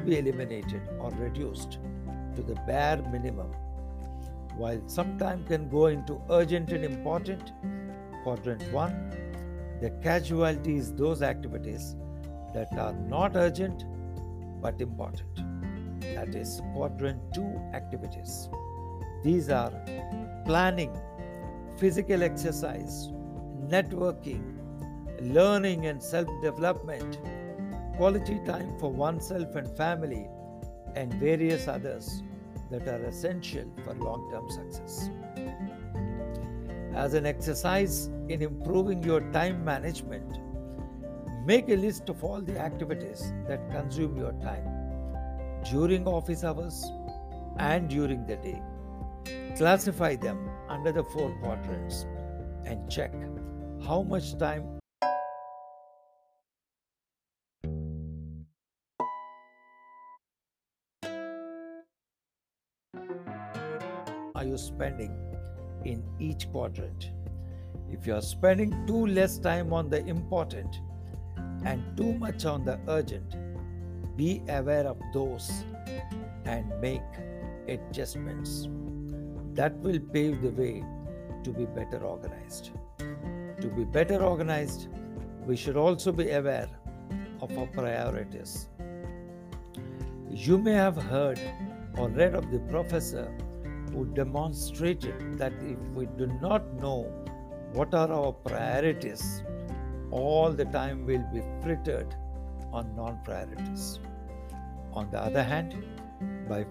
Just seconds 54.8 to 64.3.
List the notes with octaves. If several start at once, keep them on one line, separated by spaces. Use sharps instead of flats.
C#5 D5 F#5 A5 B5
D#2
B5
E4 E5
F#3 F#4
F3
G#2 E4
D#3 A#3
F3 F#3
D#4 A4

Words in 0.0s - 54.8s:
be eliminated or reduced to the bare minimum while some time can go into urgent and important, quadrant 1, the casualty is those activities that are not urgent but important. That is quadrant 2 activities. These are planning, physical exercise, networking, learning and self development, quality time for oneself and family, and various others that are essential for long term success. As an exercise in improving your time management, make a list of all the activities that consume your time during office hours and during the day. Classify them under the four quadrants and check how much time